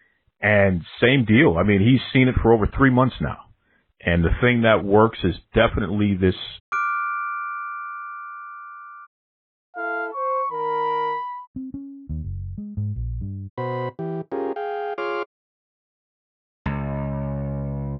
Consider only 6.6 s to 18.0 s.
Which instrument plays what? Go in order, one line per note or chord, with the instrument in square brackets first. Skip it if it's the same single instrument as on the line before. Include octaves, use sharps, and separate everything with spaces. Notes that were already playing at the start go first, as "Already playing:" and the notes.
[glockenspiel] D6 F6 F#6 D7
[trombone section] E4 A4 [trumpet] F5
[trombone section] C5 [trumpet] C#6
[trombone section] D#3 A#4 [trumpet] B5
[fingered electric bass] C4
C#4
D#2
F#1
G#3
G#2
A#1
G2
[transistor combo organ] B2 F#4 C5 B5
E3 G4
C#4 F4 G4 G#4 A#4
G#4 F5 G5
F4 G#4 C#5 C6 D6 F6
[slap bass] C#2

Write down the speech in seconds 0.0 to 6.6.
And same deal. I mean, he's seen it for over three months now. And the thing that works is definitely this,